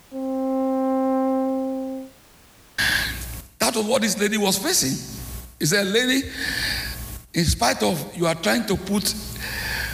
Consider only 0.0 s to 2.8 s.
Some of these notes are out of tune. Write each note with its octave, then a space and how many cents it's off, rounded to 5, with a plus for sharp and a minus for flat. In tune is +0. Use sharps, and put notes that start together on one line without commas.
C4 +15